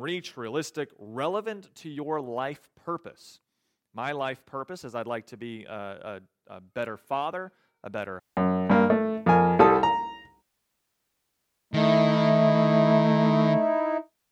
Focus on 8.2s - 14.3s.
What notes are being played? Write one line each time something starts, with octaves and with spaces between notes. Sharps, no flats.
F#2
G2 A#3
A3
F2 A#4 G#5
C2 G3 A4 A5 D#6
A#5
D#3 A3 D#4 E4